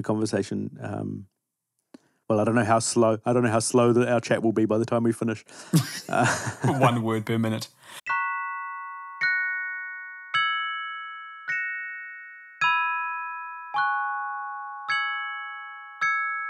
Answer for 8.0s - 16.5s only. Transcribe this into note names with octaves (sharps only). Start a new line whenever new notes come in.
A#5 C#6 F#6 B6 E7
F#6 A#6 C#7
E6 G#6 C#7 F#7
F#6 A#6 C#7 E7
B5 E6 G#6 D#7
G#5 C#6 F#6
E6 G#6 C#7 F#7
E6 G#6 C#7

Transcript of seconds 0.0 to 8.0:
the conversation. Um, well, I don't know how slow. I don't know how slow that our chat will be by the time we finish. one word per minute,